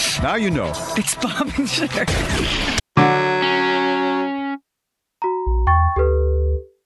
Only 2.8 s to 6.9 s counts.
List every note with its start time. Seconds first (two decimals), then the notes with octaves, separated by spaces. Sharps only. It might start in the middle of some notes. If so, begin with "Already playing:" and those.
2.97 D3 F#3
3.42 C#4
5.22 F#4 A#5
5.46 A#1
5.67 E2 G5 C#6 A6
5.96 D2 G4 A4 B4